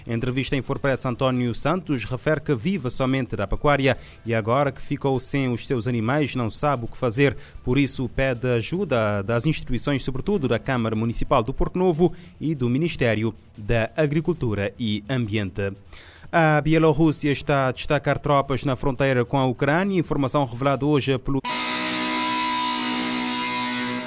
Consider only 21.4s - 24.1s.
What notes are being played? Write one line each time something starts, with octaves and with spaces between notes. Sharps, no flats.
B3 D#4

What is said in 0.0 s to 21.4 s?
Entrevista em Forpress, António Santos refere que vive somente da pecuária e agora que ficou sem os seus animais não sabe o que fazer. Por isso pede ajuda das instituições, sobretudo da Câmara Municipal do Porto Novo e do Ministério da Agricultura e Ambiente. A Bielorrússia está a destacar tropas na fronteira com a Ucrânia, informação revelada hoje pelo